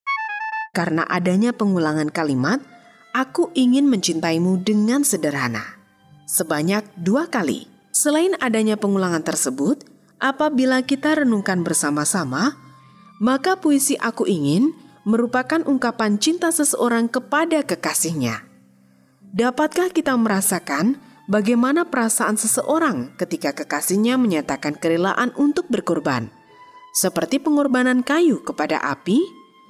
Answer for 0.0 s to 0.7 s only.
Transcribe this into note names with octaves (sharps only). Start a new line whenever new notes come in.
C#6
A5
G#5
A5
A5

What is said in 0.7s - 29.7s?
karena adanya pengulangan kalimat "Aku ingin mencintaimu dengan sederhana" sebanyak dua kali. Selain adanya pengulangan tersebut, apabila kita renungkan bersama-sama, maka puisi "Aku Ingin" merupakan ungkapan cinta seseorang kepada kekasihnya. Dapatkah kita merasakan bagaimana perasaan seseorang ketika kekasihnya menyatakan kerelaan untuk berkorban? seperti pengorbanan kayu kepada api?